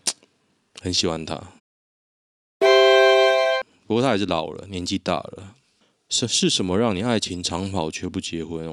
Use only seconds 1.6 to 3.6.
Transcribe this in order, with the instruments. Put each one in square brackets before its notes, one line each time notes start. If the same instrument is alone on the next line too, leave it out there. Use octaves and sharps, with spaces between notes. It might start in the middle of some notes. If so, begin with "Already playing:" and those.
[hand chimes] G4 [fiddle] C5 G5 [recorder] E5